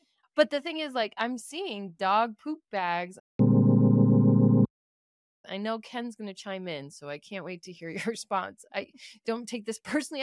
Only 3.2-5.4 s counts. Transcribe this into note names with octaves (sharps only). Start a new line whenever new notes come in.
A#2 D3 G3 G#3 A#3 C4